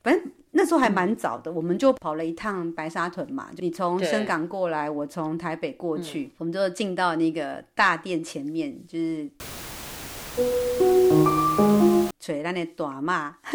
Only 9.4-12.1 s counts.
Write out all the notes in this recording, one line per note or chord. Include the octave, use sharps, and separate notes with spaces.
B3
F#4
D#3
D6
G#3
F4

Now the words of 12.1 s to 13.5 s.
垂那那短嘛，